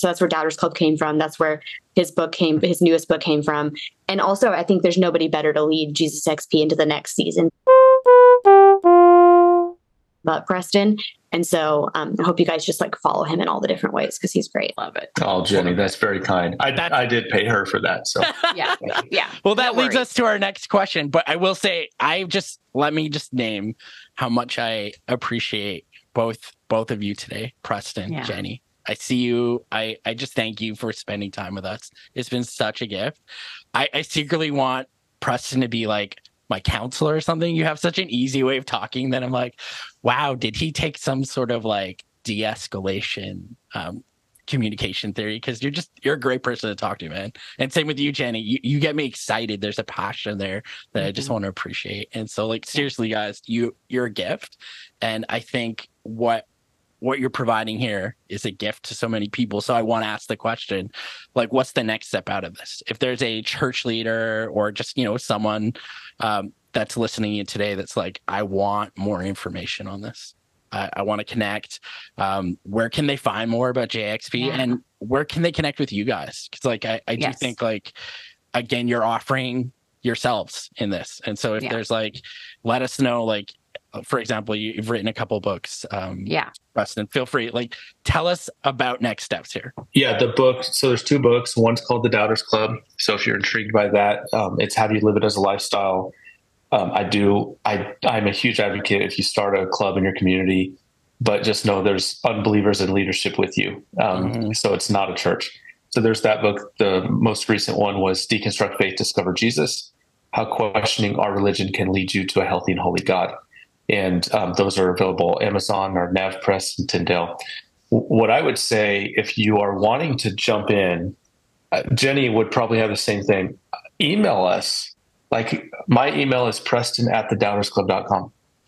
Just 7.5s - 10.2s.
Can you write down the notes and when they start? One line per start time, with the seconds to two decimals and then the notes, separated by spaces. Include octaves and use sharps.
7.68 C5
8.07 B4
8.46 G4
8.86 F4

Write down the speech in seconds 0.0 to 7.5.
So that's where Doubters Club came from. That's where his book came, his newest book came from. And also, I think there's nobody better to lead Jesus XP into the next season